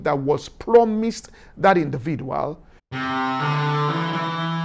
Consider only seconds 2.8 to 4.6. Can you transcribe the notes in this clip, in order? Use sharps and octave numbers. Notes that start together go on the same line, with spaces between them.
C3
D3
E3
E3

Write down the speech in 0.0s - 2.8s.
that was promised that individual